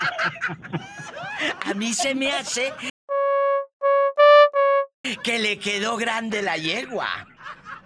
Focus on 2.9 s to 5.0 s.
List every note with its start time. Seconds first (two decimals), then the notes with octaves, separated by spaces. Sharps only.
3.10 C#5
3.83 C#5
4.19 D5
4.55 C#5